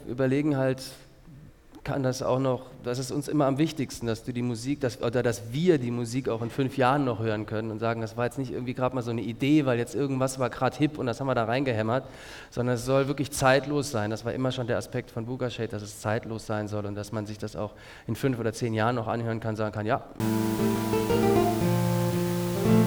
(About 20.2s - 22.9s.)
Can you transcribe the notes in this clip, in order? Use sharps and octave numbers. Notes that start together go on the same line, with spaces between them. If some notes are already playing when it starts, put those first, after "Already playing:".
Already playing: A2 G3
A2 G3 A3
A#3
A4
A2 G3 A#4
G4
F4
A#2 F3
A#2 F3
G3
A#2 F3 A3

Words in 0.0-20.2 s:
überlegen halt, kann das auch noch, das ist uns immer am wichtigsten, dass du die Musik, dass, oder dass wir die Musik auch in fünf Jahren noch hören können und sagen, das war jetzt nicht irgendwie gerade mal so eine Idee, weil jetzt irgendwas war gerade hip und das haben wir da reingehämmert, sondern es soll wirklich zeitlos sein. Das war immer schon der Aspekt von Booger Shade, dass es zeitlos sein soll und dass man sich das auch in fünf oder zehn Jahren noch anhören kann, sagen kann, ja,